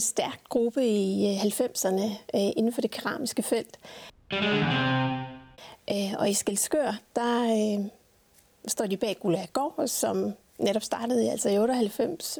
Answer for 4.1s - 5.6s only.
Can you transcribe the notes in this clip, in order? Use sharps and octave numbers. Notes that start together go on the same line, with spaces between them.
G3
G#3
D3
E2
C3